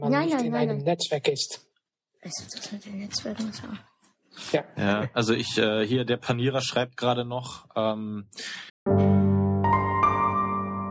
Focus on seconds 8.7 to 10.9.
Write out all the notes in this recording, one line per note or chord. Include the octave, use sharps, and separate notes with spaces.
G2 D3 G3
A#5
C6
D6